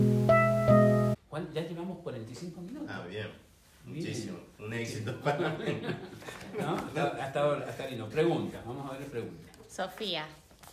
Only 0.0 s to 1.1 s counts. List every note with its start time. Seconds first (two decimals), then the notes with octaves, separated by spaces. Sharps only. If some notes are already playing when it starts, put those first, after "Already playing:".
Already playing: B2 G#3
0.29 E5
0.68 B2 G#3 D#5